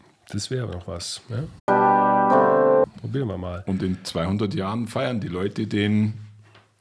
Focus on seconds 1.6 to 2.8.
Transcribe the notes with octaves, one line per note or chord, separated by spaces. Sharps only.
B2 G3 D4 G4
D3 A3 C4